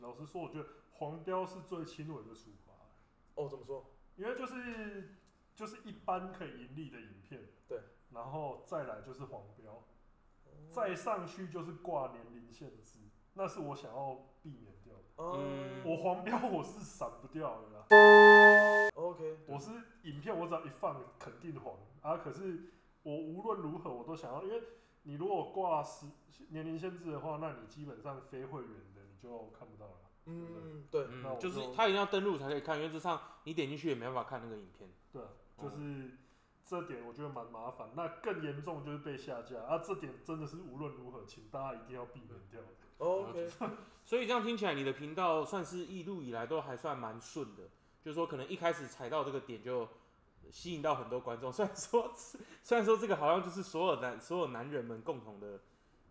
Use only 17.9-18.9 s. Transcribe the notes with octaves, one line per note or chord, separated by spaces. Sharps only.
G#3 A5